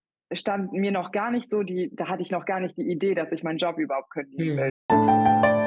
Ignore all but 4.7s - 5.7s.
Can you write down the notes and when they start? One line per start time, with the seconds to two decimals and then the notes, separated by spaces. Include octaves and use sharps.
4.90 A2 A3 D4 A5
5.08 G5
5.25 G5
5.43 D5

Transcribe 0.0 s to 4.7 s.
stand mir noch gar nicht so die, da hatte ich noch gar nicht die Idee, dass ich meinen Job überhaupt kündigen will.